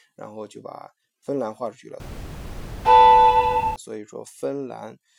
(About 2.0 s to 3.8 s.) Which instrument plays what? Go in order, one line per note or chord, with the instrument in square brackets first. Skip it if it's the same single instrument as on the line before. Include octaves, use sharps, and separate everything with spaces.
[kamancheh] B4 [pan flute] A5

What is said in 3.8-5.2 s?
所以说，芬兰